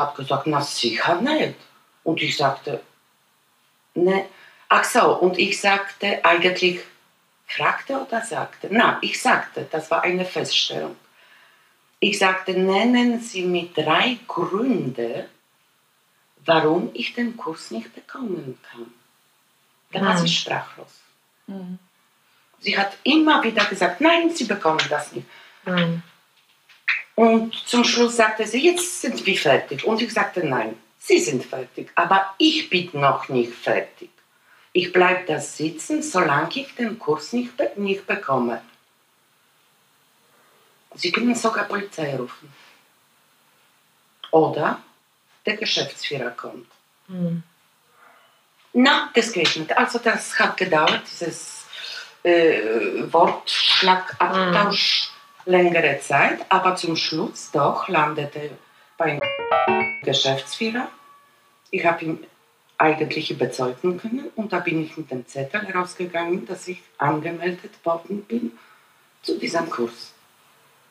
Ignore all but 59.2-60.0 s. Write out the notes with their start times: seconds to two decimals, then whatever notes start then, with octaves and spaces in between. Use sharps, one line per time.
59.21 C#5 C7 D7 F7
59.39 A#4
59.51 D#5 E5 F#5 G5 D6 E6
59.67 A3 F#4 G5 A#5 E7
59.80 C#7